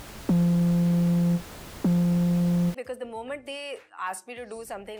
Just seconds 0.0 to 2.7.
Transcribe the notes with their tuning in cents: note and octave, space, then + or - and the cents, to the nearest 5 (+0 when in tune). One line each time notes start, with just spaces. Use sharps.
F3 -20
F3 -5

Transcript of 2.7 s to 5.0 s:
because the moment they asked me to do something